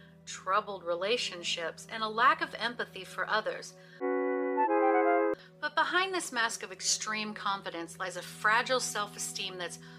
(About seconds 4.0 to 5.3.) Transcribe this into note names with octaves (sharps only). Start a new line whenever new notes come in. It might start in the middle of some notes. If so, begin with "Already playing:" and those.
Already playing: C#4 F#4 B4
A5
E4 G#4 C5 G#5
G5
F#5
F5